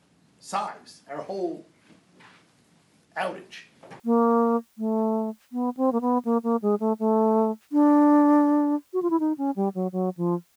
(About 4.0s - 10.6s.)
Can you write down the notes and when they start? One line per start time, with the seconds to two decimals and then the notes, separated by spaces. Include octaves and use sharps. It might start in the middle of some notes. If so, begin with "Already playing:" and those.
4.05 A#3
4.78 A3
5.52 B3
5.77 C4
5.92 A#3
6.01 B3
6.25 A#3
6.43 A#3
6.62 G#3
6.80 A3
6.99 A3
7.72 D4
8.93 F#4
9.02 F4
9.10 E4
9.20 D#4
9.38 C#4
9.56 G3
9.75 F#3
9.92 F#3
10.17 F3